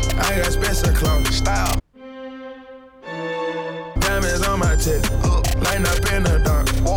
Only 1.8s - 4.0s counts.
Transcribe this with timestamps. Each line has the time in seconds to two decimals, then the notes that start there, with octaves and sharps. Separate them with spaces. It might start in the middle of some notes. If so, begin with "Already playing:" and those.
1.97 C4
3.03 E3 D#4 C#5 A5